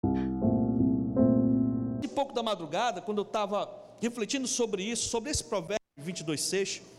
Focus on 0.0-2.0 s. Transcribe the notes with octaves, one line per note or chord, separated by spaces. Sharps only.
C2
A#2 A3 C4
C2
A#2 A3 C4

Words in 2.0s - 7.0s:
e pouco da madrugada, quando eu estava refletindo sobre isso, sobre esse provérbio 22,6.